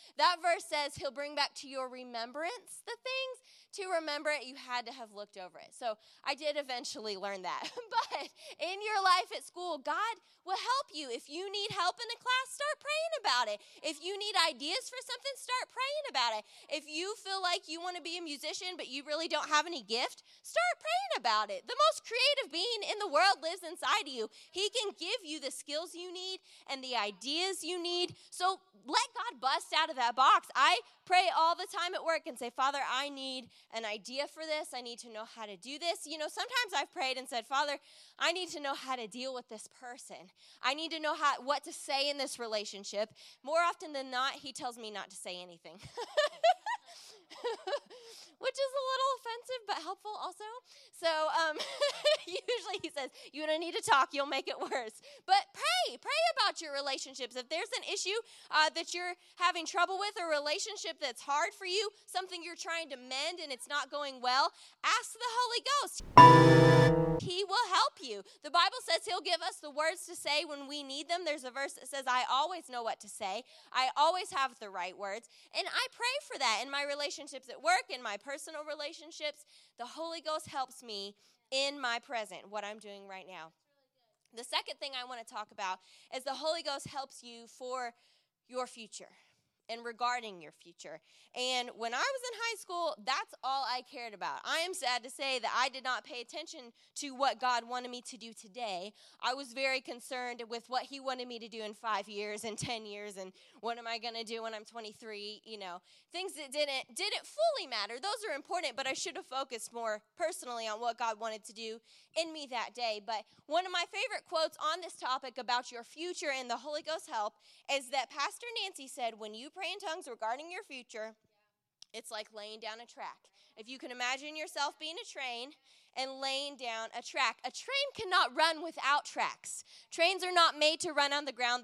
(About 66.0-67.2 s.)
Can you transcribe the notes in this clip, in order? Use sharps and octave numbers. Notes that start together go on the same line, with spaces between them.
C3 D#3 E3 E4 B5 A6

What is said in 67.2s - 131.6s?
He will help you. The Bible says He'll give us the words to say when we need them. There's a verse that says, I always know what to say, I always have the right words. And I pray for that in my relationships at work, in my personal relationships. The Holy Ghost helps me in my present, what I'm doing right now. The second thing I want to talk about is the Holy Ghost helps you for your future and regarding your future. And when I was in high school, that's all I cared about. I am sad to say that I did not pay attention to what God wanted me to do today. I was very concerned with what He wanted me to do in five years and 10 years, and what am I going to do when I'm 23? You know, things that didn't, didn't fully matter. Those are important, but I should have focused more personally on what God wanted to do in me that day. But one of my favorite quotes on this topic about your future and the Holy Ghost help is that Pastor Nancy said, When you pray, pray in tongues regarding your future, it's like laying down a track. If you can imagine yourself being a train and laying down a track. A train cannot run without tracks. Trains are not made to run on the ground.